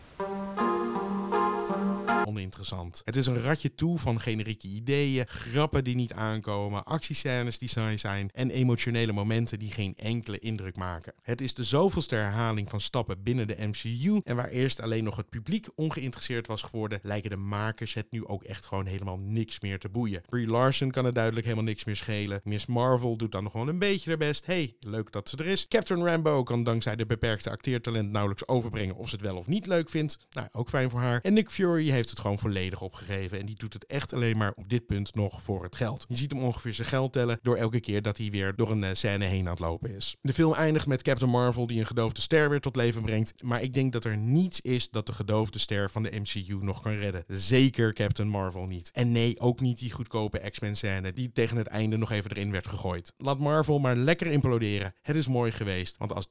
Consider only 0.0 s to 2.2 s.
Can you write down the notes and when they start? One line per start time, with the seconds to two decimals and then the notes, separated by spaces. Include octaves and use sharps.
0.20 G3
0.57 A#3 F4 G#4
0.95 G3
1.32 A#3 F4 G#4
1.69 G3
2.08 A#3 F4 G#4